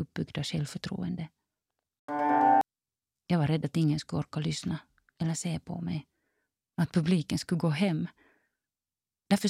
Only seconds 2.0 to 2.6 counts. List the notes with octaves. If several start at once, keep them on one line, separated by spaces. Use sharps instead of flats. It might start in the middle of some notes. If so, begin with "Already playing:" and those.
D3
D3
C3
C3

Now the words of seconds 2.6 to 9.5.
Jag var rädd att ingen skulle orka lyssna eller se på mig. Att publiken skulle gå hem. Därför